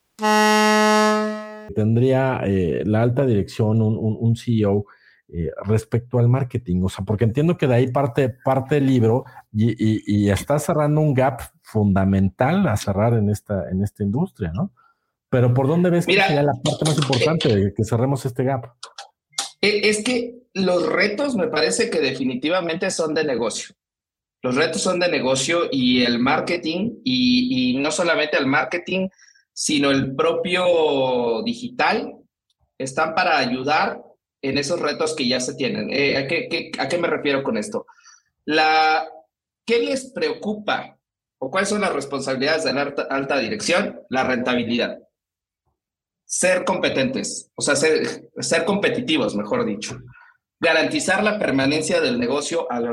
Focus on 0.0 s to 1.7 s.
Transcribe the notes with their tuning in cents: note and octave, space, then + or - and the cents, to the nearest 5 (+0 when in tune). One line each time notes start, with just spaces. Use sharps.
G#3 +45